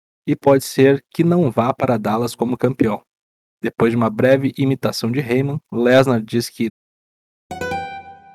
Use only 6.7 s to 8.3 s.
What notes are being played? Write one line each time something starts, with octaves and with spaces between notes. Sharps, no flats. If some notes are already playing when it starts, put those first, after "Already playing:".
F#5
B4
G5